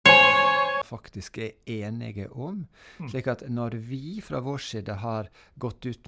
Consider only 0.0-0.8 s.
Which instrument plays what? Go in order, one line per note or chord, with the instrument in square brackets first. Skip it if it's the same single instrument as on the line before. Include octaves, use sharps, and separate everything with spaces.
[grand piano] C5 G#5 [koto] C#5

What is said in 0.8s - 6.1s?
faktisk er enige om. Mm. slik at når vi fra vår side har gått ut